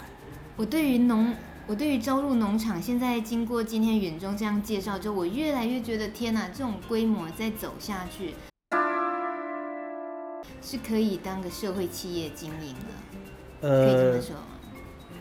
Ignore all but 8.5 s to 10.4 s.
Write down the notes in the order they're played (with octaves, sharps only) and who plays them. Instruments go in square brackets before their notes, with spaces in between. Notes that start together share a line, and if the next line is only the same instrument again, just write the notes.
[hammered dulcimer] D4 E4 F4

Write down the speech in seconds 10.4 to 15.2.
是可以当个社会企业经营的。呃，可以这么说吗？